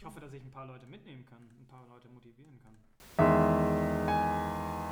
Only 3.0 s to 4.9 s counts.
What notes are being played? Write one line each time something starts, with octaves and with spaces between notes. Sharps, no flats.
E2 D#3 G#3 E5
G#5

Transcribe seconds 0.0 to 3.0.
Ich hoffe, dass ich ein paar Leute mitnehmen kann, ein paar Leute motivieren kann.